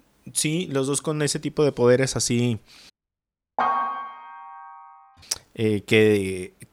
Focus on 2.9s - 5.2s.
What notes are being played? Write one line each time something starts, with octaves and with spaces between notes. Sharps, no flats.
G5 A#5 C6 C#6 D#6 G6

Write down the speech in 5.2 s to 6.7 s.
eh, que,